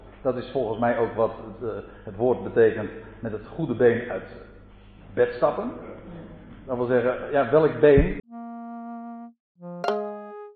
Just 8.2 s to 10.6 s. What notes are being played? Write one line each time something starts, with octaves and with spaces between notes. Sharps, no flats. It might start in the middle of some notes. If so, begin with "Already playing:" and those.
A#3
F3
G#3 G#4 F5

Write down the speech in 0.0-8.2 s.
Dat is volgens mij ook wat het, uh, het woord betekent met het goede been uit bed stappen. Dat wil zeggen, ja, welk been?